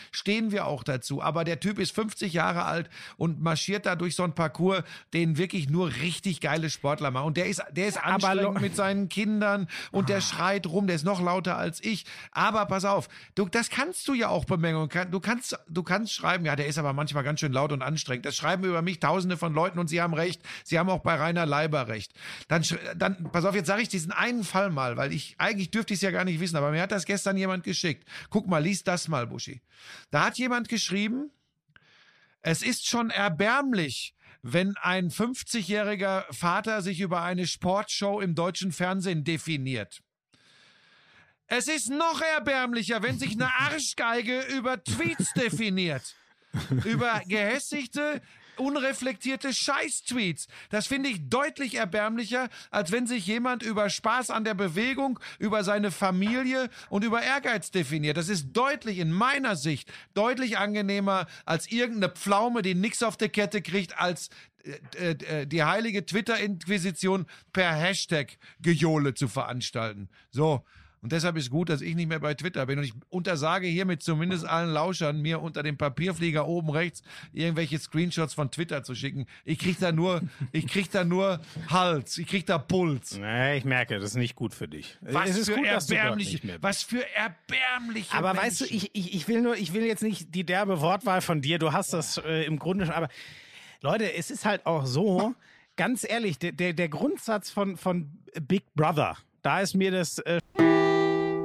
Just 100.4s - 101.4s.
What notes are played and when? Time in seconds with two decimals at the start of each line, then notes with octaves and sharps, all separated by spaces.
100.59 E3 G4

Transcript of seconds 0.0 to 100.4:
stehen wir auch dazu. Aber der Typ ist 50 Jahre alt und marschiert da durch so ein Parcours, den wirklich nur richtig geile Sportler machen. Und der ist, der ist Aber anstrengend mit seinen Kindern und der schreit rum, der ist noch lauter als ich. Aber pass auf, du, das kannst du ja auch bemängeln. Du kannst, du kannst schreiben, ja, der ist aber manchmal ganz schön laut und anstrengend. Das schreiben über mich tausende von Leuten und sie haben recht. Sie haben auch bei Rainer Leiber recht. Dann, dann, pass auf, jetzt sage ich diesen einen Fall mal, weil ich, eigentlich dürfte ich es ja gar nicht wissen, aber mir hat das gestern jemand geschickt. Guck mal, lies das mal, Buschi. Da hat jemand geschrieben, es ist schon erbärmlich, wenn ein 50-jähriger Vater sich über eine Sportshow im deutschen Fernsehen definiert. Es ist noch erbärmlicher, wenn sich eine Arschgeige über Tweets definiert. Über gehässigte, unreflektierte Scheiß-Tweets. Das finde ich deutlich erbärmlicher, als wenn sich jemand über Spaß an der Bewegung, über seine Familie und über Ehrgeiz definiert. Das ist deutlich, in meiner Sicht, deutlich angenehmer als irgendeine Pflaume, die nix auf der Kette kriegt, als äh, äh, die heilige Twitter-Inquisition per Hashtag Gejohle zu veranstalten. So. Und deshalb ist gut, dass ich nicht mehr bei Twitter bin. Und ich untersage hiermit zumindest allen Lauschern, mir unter dem Papierflieger oben rechts irgendwelche Screenshots von Twitter zu schicken. Ich krieg da nur, ich krieg da nur Hals, ich krieg da Puls. Nee, ich merke, das ist nicht gut für dich. Was es ist für gut, bist. was für erbärmliche Aber Menschen. weißt du, ich, ich, ich will nur, ich will jetzt nicht die derbe Wortwahl von dir. Du hast das äh, im Grunde schon, aber Leute, es ist halt auch so, ganz ehrlich, der, der, der Grundsatz von, von Big Brother, da ist mir das äh,